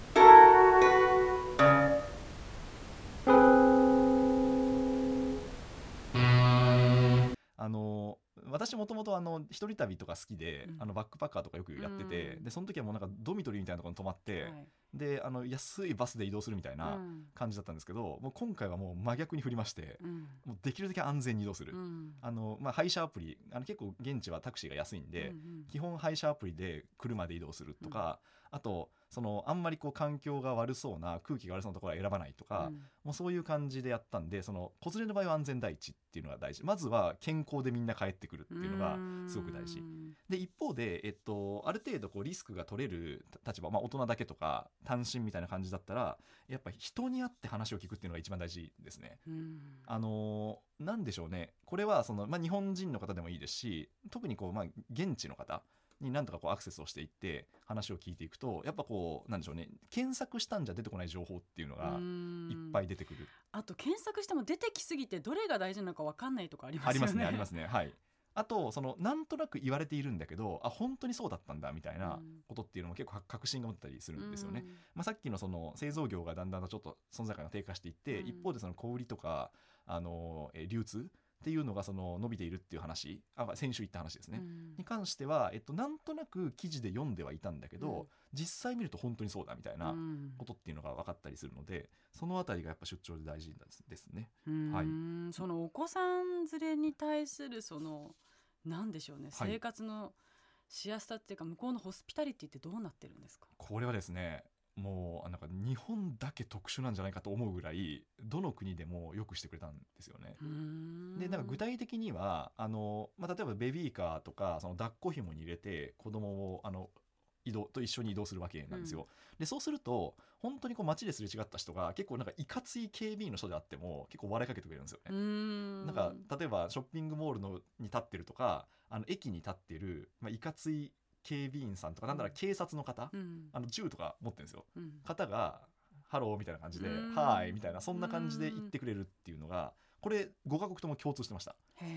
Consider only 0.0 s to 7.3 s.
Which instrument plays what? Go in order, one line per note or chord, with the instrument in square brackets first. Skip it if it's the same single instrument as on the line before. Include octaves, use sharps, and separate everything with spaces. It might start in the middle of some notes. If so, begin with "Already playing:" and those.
[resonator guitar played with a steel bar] E4 A4 A#4 [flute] F#4
[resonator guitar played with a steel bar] B4
[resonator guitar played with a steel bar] C#3 [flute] D5
[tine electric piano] C4 G#4 B4
[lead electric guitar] B2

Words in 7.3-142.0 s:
あの私もともとあの一人旅とか好きで、うん、あのバックパッカーとかよくやってて、うん、でその時はもうなんかドミトリーみたいなところに泊まって、はい、であの安いバスで移動するみたいな感じだったんですけど、もう今回はもう真逆に振りまして、もうできるだけ安全に移動する、あのまあ、配車アプリあの結構現地はタクシーが安いんで、うんうん、基本配車アプリで車で移動するとか、あとそのあんまりこう環境が悪そうな空気が悪そうなところは選ばないとか、うん、もうそういう感じでやったんでその子連れの場合は安全第一っていうのが大事。まずは健康でみんな帰ってくるっていうのがすごく大事。で一方で、えっと、ある程度こうリスクが取れる立場、まあ、大人だけとか単身みたいな感じだったらやっぱ人に会って話を聞くっていうのが一番大事ですね。あのなんでしょうね。これはその、まあ、日本人の方でもいいですし特にこう、まあ、現地の方になんとかこうアクセスをしていって話を聞いていくとやっぱこうなんでしょうね。検索したんじゃ出てこない情報っていうのがいっぱい出てくる。あと検索しても出てきすぎてどれが大事なのか分かんないとかありますよね。ありますねありますね。はいあとそのなんとなく言われているんだけどあ本当にそうだったんだみたいなことっていうのも結構確信が持ったりするんですよね。まあ、さっきのその製造業がだんだんとちょっと存在感が低下していって、一方でその小売りとかあの流通？っていうのがその伸びているっていう話あ先週言った話ですね、うん、に関しては、えっと、なんとなく記事で読んではいたんだけど、うん、実際見ると本当にそうだみたいなことっていうのが分かったりするのでその辺りがやっぱ出張で大事ですね。はい、そのお子さん連れに対するそのなんでしょうね生活のしやすさっていうか、向こうのホスピタリティってどうなってるんですか？これはですねもうなんか日本だけ特殊なんじゃないかと思うぐらいどの国でもよくしてくれたんですよね。でなんか具体的にはあの、まあ、例えばベビーカーとかその抱っこ紐に入れて子供をあの移動と一緒に移動するわけなんですよ。うん、でそうすると本当にこう街ですれ違った人が結構なんかいかつい警備員の人であっても結構笑いかけてくれるんですよね。なんか例えばショッピングモールのに立ってるとかあの駅に立ってる、まあ、いかつい警備員さんとかなんなら警察の方、うん、あの銃とか持ってるんですよ、うん、方が「ハロー」みたいな感じで「はーい」みたいなそんな感じで言ってくれるっていうのがこれ5カ国とも共通してました。